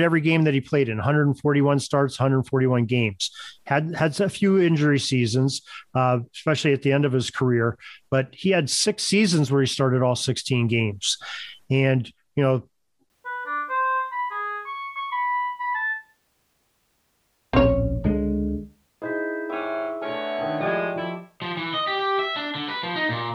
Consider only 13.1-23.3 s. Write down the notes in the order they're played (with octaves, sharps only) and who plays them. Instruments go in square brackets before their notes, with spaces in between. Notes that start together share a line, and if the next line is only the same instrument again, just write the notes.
[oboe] B4
D4
C5
B5
G#4
C#6
C#6
B5
B5
A5
[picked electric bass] D1 A#1 C#4 [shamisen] C4 C#5
[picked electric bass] C#2 D3 G#3
[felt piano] D#4 E4 G#4 [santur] C5 [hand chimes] D#5 G6 B6
[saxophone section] D#2 G#2 C#4 [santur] E5 D6 [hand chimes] G5 C#6
[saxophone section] D3 B3 C#5 [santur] A3 [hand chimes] G#5 F6
[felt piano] D#3 D4 [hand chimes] F#5 G5 D#6
[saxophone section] A2 G#3 [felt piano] F3 [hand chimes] F4 D5 [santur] G4 D#5
[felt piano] F3 [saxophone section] E4 A4
[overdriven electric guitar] F3
E3
D#5
G4
G4
E5
D4
D3
B4
F3
D#4
A#2